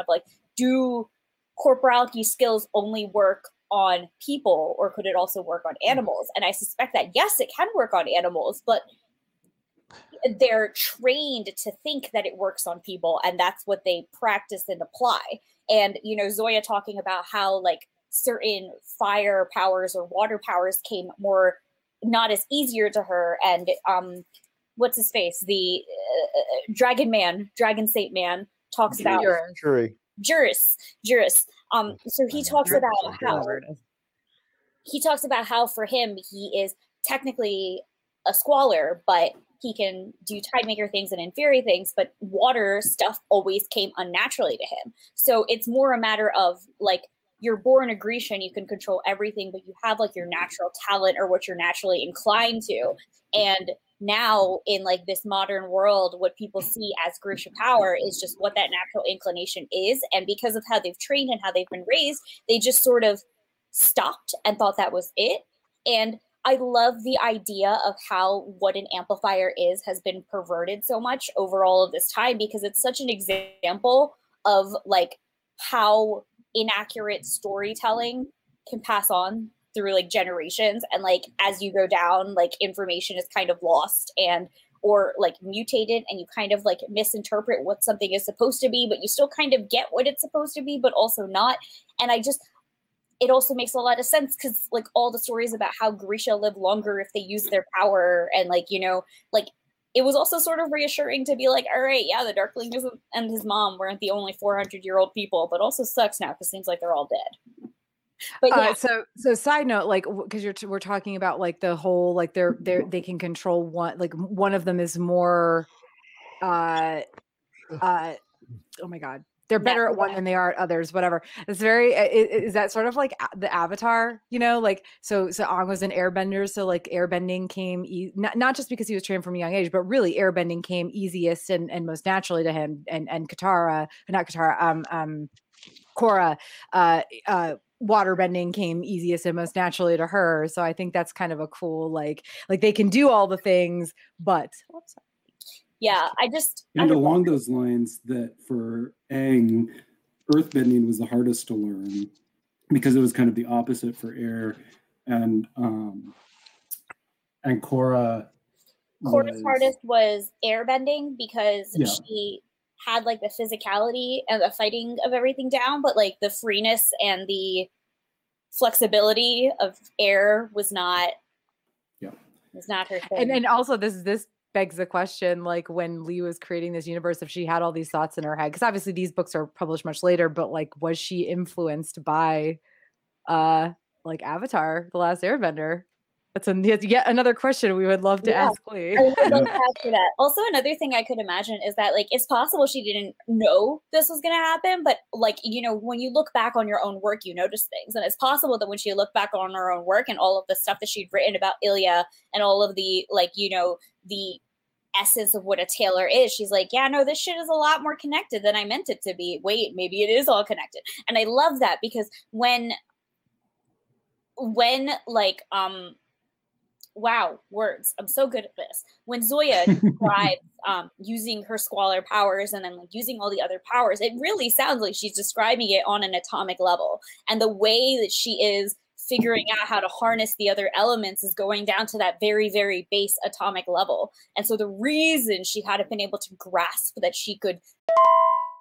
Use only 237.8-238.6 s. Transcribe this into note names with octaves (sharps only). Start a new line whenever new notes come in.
E5
C6
B5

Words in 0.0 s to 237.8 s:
of like do corporality skills only work on people or could it also work on animals? And i suspect that yes it can work on animals but they're trained to think that it works on people and that's what they practice and apply and you know zoya talking about how like certain fire powers or water powers came more not as easier to her and um what's his face the uh, dragon man dragon saint man talks about Urine. Jury. juris juris um so he talks Juris. about how he talks about how for him he is technically a squaller, but he can do tide maker things and inferi things, but water stuff always came unnaturally to him. So it's more a matter of like you're born a Grisha, you can control everything, but you have like your natural talent or what you're naturally inclined to. And now in like this modern world, what people see as Grisha power is just what that natural inclination is. And because of how they've trained and how they've been raised, they just sort of stopped and thought that was it. And I love the idea of how what an amplifier is has been perverted so much over all of this time because it's such an example of like how inaccurate storytelling can pass on through like generations and like as you go down like information is kind of lost and or like mutated and you kind of like misinterpret what something is supposed to be but you still kind of get what it's supposed to be but also not. And i just it also makes a lot of sense because like all the stories about how Grisha live longer if they use their power and like you know like it was also sort of reassuring to be like all right yeah the darkling and his mom weren't the only 400 year old people but also sucks now because it seems like they're all dead. But yeah. Uh, so so side note like because you're t- we're talking about like the whole like they're they're they can control one like one of them is more uh uh oh my god they're better at one than they are at others whatever. It's very i- i- is that sort of like the avatar you know like so so Aang was an airbender so like airbending came e- not, not just because he was trained from a young age but really airbending came easiest and, and most naturally to him. And and Katara not Katara um um Korra uh uh waterbending came easiest and most naturally to her. So i think that's kind of a cool like like they can do all the things but Oops. Yeah i just And don't know. along those lines, that for Aang, earthbending was the hardest to learn because it was kind of the opposite for air, and um, and Korra. Korra's was- hardest was airbending because Yeah. she had like the physicality and the fighting of everything down, but like the freeness and the flexibility of air was not. Yeah. was not her thing. and and also this this begs the question like when Leigh was creating this universe if she had all these thoughts in her head because obviously these books are published much later but like was she influenced by uh like avatar the last airbender that's a, yet yet another question we would love to Yeah. ask Leigh I would love to that. Also, another thing I could imagine is that like it's possible she didn't know this was going to happen, but like you know, when you look back on your own work, you notice things, and it's possible that when she looked back on her own work and all of the stuff that she'd written about Ilya and all of the like you know the essence of what a tailor is. She's like, yeah, no, this shit is a lot more connected than I meant it to be. Wait, maybe it is all connected. And I love that because when when like um wow, words. I'm so good at this. When Zoya describes um, using her squaller powers and then like using all the other powers, it really sounds like she's describing it on an atomic level. And the way that she is figuring out how to harness the other elements is going down to that very, very base atomic level. And so the reason she hadn't been able to grasp that she could